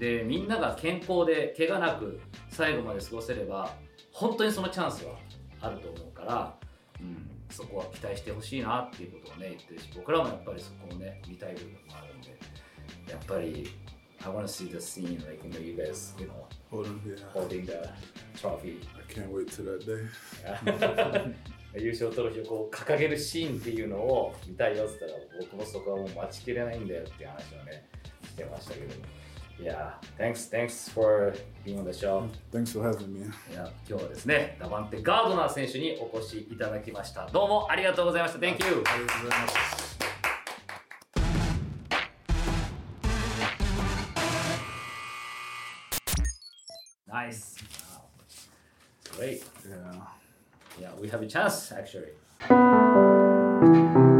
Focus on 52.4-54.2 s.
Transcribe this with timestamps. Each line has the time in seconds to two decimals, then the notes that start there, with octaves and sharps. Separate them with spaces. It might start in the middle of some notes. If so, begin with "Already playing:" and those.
52.50 B3
52.73 A3
52.95 G3
53.62 E3
53.95 C3